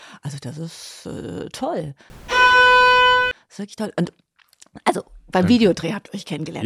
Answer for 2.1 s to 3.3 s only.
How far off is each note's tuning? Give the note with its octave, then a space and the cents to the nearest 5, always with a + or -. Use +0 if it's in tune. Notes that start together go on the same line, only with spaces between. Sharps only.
B4 +20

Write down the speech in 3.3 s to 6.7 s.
Das ist wirklich toll. Und also beim Danke. Videodreh habt ihr euch kennengelernt.